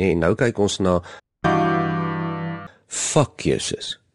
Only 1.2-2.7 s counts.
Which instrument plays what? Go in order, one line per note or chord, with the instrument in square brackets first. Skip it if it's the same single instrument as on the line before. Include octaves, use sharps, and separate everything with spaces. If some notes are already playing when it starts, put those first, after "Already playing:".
[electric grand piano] G2 D6 G6 [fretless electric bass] E3 [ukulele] F#4 D#5 F5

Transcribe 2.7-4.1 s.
vakkeuses.